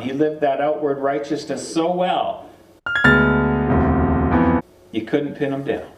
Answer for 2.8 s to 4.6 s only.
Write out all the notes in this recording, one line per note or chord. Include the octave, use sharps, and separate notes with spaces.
F6
G#6
D2 D3 G#3 B3 F6 A6
E1 D2 C3
F2 E3 B3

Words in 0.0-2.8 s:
He lived that outward righteousness so well,